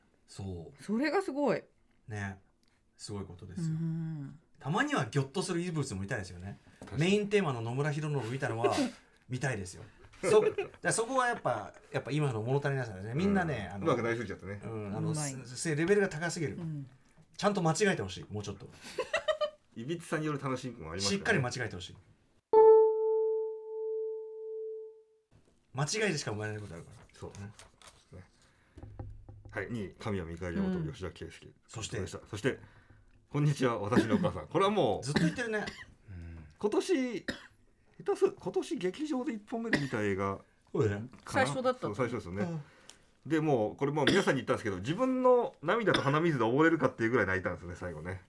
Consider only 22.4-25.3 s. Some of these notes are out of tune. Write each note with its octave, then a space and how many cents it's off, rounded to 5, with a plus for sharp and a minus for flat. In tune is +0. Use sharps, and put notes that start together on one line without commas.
A4 +0